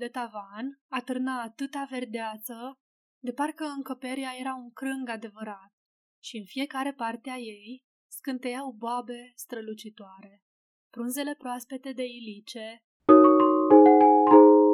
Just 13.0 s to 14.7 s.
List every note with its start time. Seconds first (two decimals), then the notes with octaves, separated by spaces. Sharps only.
13.09 D#4 F#4 A#4 C#5 D#6
13.24 C#6
13.40 C6
13.70 D#4 G#4 C5 G#5
13.86 F#5
14.01 G#5
14.27 C6
14.31 D#4 G#4 C5 A#5